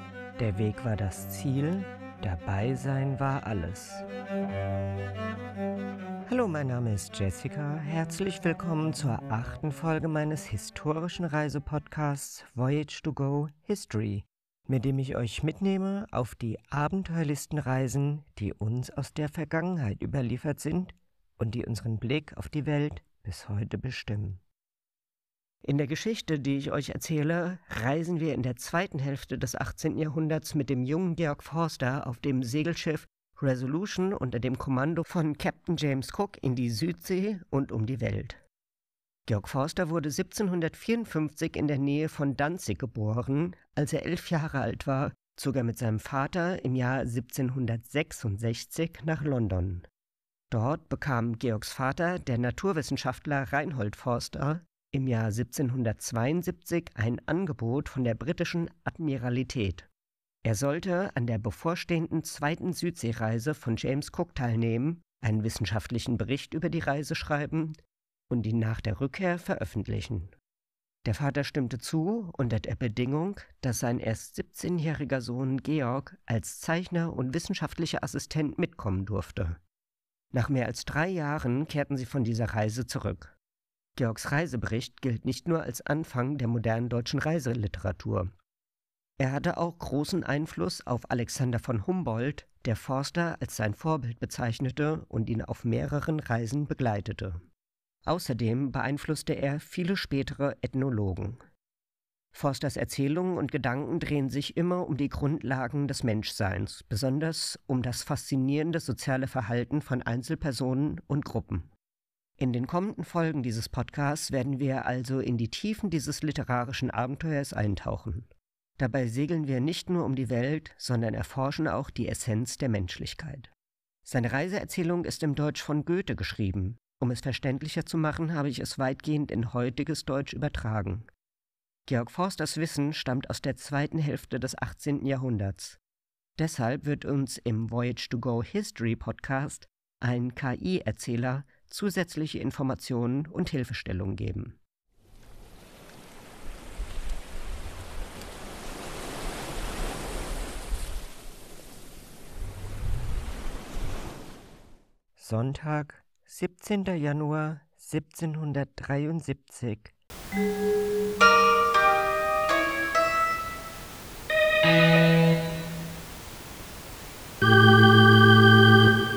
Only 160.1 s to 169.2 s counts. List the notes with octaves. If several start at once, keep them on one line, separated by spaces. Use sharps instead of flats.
G3 G#4
A#4 D#5 D6 F6
G4 D#5
E4 C#5
E5
D#5
E3
A2 G4 G6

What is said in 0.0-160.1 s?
Der Weg war das Ziel, dabei sein war alles. Hallo, mein Name ist Jessica. Herzlich willkommen zur achten Folge meines historischen Reisepodcasts Voyage to Go History, mit dem ich euch mitnehme auf die Abenteuerlistenreisen, die uns aus der Vergangenheit überliefert sind und die unseren Blick auf die Welt bis heute bestimmen. In der Geschichte, die ich euch erzähle, reisen wir in der zweiten Hälfte des 18. Jahrhunderts mit dem jungen Georg Forster auf dem Segelschiff Resolution unter dem Kommando von Captain James Cook in die Südsee und um die Welt. Georg Forster wurde 1754 in der Nähe von Danzig geboren. Als er elf Jahre alt war, zog er mit seinem Vater im Jahr 1766 nach London. Dort bekam Georgs Vater, der Naturwissenschaftler Reinhold Forster, im Jahr 1772 ein Angebot von der britischen Admiralität. Er sollte an der bevorstehenden zweiten Südseereise von James Cook teilnehmen, einen wissenschaftlichen Bericht über die Reise schreiben und ihn nach der Rückkehr veröffentlichen. Der Vater stimmte zu unter der Bedingung, dass sein erst 17-jähriger Sohn Georg als Zeichner und wissenschaftlicher Assistent mitkommen durfte. Nach mehr als drei Jahren kehrten sie von dieser Reise zurück. Georgs Reisebericht gilt nicht nur als Anfang der modernen deutschen Reiseliteratur. Er hatte auch großen Einfluss auf Alexander von Humboldt, der Forster als sein Vorbild bezeichnete und ihn auf mehreren Reisen begleitete. Außerdem beeinflusste er viele spätere Ethnologen. Forsters Erzählungen und Gedanken drehen sich immer um die Grundlagen des Menschseins, besonders um das faszinierende soziale Verhalten von Einzelpersonen und Gruppen. In den kommenden Folgen dieses Podcasts werden wir also in die Tiefen dieses literarischen Abenteuers eintauchen. Dabei segeln wir nicht nur um die Welt, sondern erforschen auch die Essenz der Menschlichkeit. Seine Reiseerzählung ist im Deutsch von Goethe geschrieben. Um es verständlicher zu machen, habe ich es weitgehend in heutiges Deutsch übertragen. Georg Forsters Wissen stammt aus der zweiten Hälfte des 18. Jahrhunderts. Deshalb wird uns im Voyage to Go History Podcast ein KI-Erzähler zusätzliche Informationen und Hilfestellung geben. Sonntag, 17. Januar 1773,